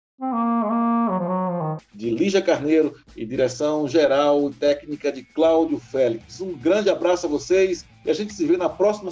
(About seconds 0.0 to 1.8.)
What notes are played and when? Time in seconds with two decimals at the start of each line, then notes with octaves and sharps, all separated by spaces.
0.21 C4
0.33 A#3
0.64 G#3
0.71 A#3
1.10 F#3
1.19 F3
1.28 F#3
1.49 F3
1.61 D#3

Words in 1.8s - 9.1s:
de Lígia Carneiro e direção geral e técnica de Cláudio Félix. Um grande abraço a vocês e a gente se vê na próxima